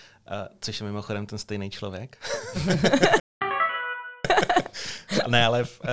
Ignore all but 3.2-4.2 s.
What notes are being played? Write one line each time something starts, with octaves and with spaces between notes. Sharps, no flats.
G4
C#5
E5
B4